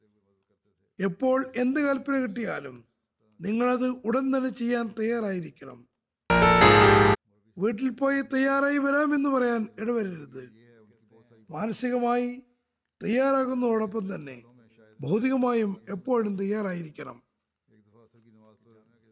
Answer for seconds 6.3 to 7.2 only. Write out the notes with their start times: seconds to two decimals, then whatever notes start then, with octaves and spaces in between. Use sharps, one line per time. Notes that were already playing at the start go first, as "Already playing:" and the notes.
Already playing: A#1 A#4
6.42 A4
6.61 G#2 F3 G#4
6.82 G4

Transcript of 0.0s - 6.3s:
എപ്പോൾ എന്ത് കൽപ്പന കിട്ടിയാലും നിങ്ങളത് ഉടൻ തന്നെ ചെയ്യാൻ തയ്യാറായിരിക്കണം.